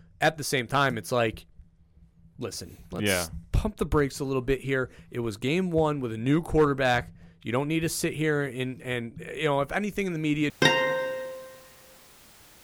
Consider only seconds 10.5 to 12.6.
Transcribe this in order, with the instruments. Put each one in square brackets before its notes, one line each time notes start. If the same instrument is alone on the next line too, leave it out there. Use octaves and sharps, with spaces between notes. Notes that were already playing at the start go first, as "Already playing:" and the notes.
[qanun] C5 A#5